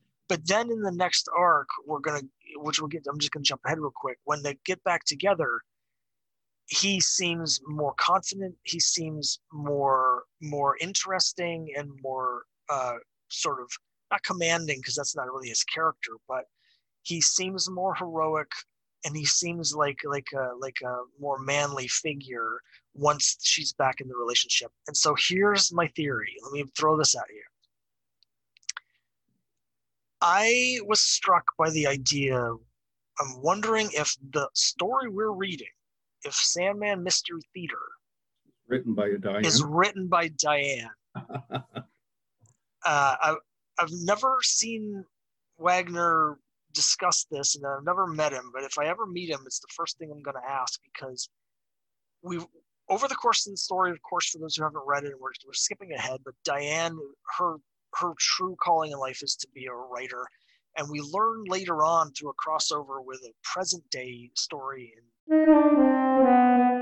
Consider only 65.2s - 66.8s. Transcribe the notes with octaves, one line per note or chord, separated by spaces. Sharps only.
D#4
D#4
D4
C4
C4
B3
B3